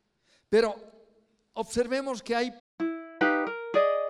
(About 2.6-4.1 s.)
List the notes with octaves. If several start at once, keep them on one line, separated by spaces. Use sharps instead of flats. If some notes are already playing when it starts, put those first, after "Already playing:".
E4
D#4 G4 B4 F5
A#4
G#4 D5 D#5